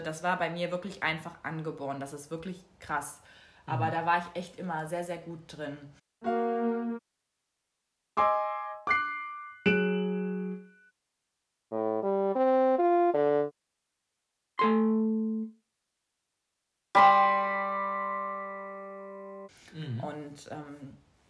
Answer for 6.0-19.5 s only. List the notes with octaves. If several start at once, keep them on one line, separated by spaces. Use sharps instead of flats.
A#3 F#4 F5
D#5 G#5 C6 D6 E6
D6 F#6 C7
F#3 G#4 F#6 D7 E7 F#7
A2
G3
C4
F4
D3
A3 A4 C6
G3 B5 C6